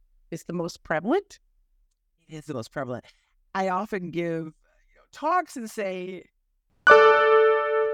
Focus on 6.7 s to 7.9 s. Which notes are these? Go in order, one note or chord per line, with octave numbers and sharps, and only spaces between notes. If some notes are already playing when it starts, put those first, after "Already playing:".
A4 D5 D6 F#6